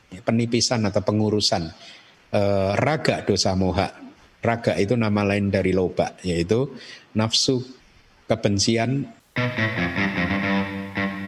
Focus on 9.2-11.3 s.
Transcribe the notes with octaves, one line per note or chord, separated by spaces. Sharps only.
B2
A2
F2
G2
F2
G2
G2
G2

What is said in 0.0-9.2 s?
penipisan atau pengurusan eh, raga dosa moha raga itu nama lain dari loba yaitu nafsu kebencian,